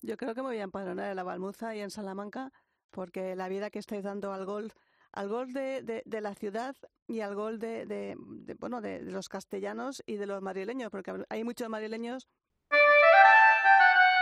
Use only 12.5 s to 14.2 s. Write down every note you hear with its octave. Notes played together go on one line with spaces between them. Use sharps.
D5
D5
E5
G5
A5
G5
F#5
F#5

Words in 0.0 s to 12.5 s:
Yo creo que me voy a empadronar en la Balmuza y en Salamanca porque la vida que estáis dando al golf, al golf de, de, la ciudad y al golf de, de, bueno de, los castellanos y de los madrileños, porque hay muchos madrileños